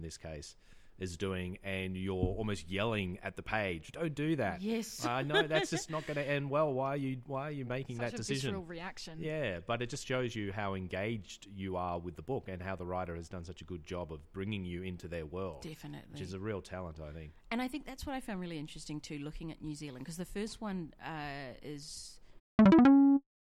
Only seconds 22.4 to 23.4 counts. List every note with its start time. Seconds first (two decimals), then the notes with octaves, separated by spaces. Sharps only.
22.59 A3
22.65 G3
22.72 E4
22.79 B3
22.85 C#4